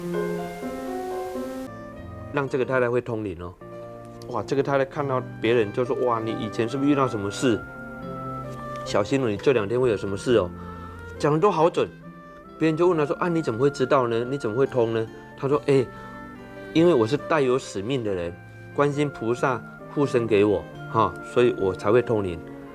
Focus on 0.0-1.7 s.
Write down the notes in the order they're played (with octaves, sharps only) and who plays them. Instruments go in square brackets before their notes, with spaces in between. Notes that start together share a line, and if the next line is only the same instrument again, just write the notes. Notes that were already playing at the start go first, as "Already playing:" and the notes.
Already playing: [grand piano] F3
[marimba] G#4 [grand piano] C5
[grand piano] F5
C4
F#4
C5
C4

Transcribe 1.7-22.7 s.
让这个太太会通灵哦。哇，这个太太看到别人就说：“哇，你以前是不是遇到什么事？小心了，你这两天会有什么事哦。”讲的都好准。别人就问他说：“啊，你怎么会知道呢？你怎么会通呢？”他说：“哎，因为我是带有使命的人，观音菩萨护身给我，哈，所以我才会通灵。